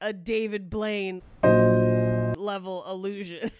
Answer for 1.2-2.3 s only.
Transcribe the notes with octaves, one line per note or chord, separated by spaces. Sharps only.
A#1 A#2 F#3 C5 D#5